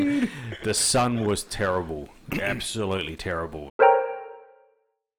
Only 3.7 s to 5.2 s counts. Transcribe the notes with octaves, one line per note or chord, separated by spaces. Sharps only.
A4 A#4 C5 C#5 G5 A#5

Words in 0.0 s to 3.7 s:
the sun was terrible, absolutely terrible.